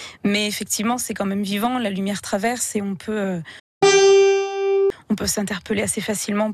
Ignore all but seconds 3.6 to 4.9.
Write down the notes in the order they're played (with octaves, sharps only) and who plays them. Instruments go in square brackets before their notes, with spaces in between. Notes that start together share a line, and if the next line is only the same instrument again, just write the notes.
[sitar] G4